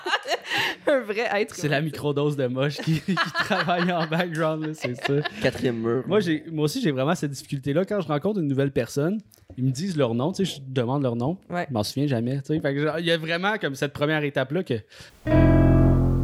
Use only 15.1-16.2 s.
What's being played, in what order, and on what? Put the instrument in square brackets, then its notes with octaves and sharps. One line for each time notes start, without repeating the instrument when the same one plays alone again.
[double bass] F1 [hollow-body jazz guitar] D#4 E4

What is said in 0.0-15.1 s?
un vrai être. C'est la microdose de moche qui, qui travaille en background, là, c'est ça. Quatrième mur. Moi, j'ai, moi aussi, j'ai vraiment cette difficulté-là. Quand je rencontre une nouvelle personne, ils me disent leur nom, tu sais, je demande leur nom. Ouais. Je m'en souviens jamais, tu sais. Fait que genre, il y a vraiment comme cette première étape-là que,